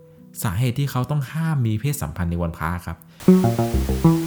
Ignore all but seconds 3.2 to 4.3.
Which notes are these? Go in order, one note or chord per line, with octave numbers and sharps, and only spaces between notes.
F#3
A#2
A#2
C2
C2
E3